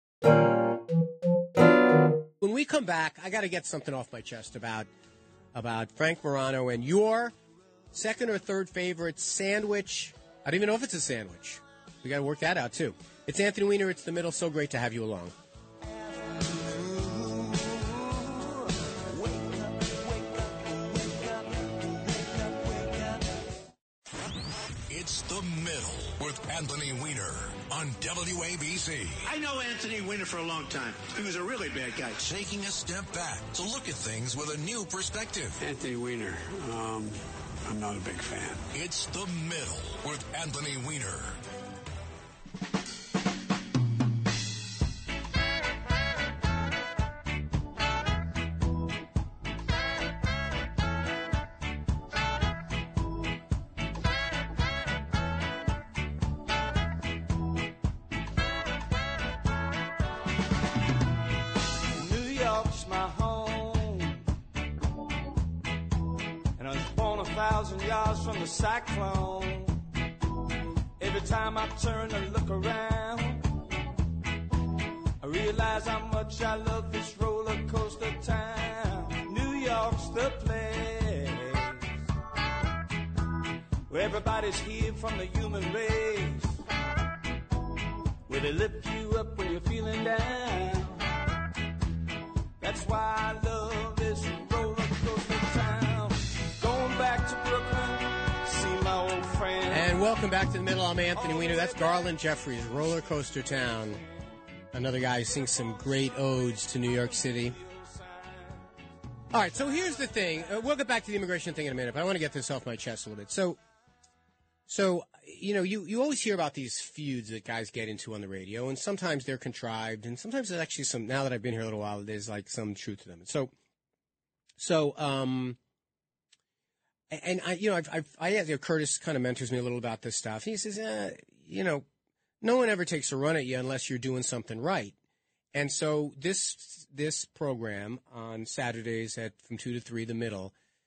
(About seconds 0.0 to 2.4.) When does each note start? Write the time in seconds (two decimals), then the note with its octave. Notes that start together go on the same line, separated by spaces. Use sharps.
0.24 A#2 D#3 G3 A#3 C#4
0.91 E3
1.24 F3
1.57 E3 F#3 B3 D4 F4
1.91 D#3